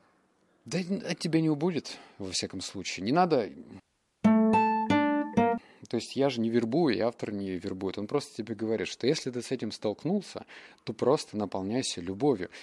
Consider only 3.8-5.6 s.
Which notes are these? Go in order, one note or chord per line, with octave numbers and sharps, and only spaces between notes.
A3
A5
D4
A#3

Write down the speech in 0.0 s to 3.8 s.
да от тебя не убудет, во всяком случае. Не надо...